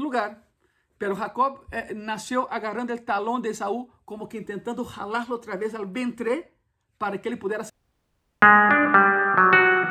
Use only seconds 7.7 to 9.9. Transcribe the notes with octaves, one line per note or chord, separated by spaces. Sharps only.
G#3
D4
G3
F#3
F#4